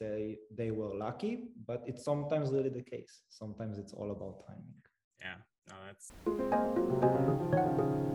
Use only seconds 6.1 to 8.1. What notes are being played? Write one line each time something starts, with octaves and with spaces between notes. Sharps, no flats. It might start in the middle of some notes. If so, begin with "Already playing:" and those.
G#3 F4
C4
A#3 C5 D#5 G#5
A#3
F#3 F4
C3
C3 C5 D#5 G#5
C#3
D#3 G#4
F3
D#3 C#5 F#5
C#3
C#3 G#4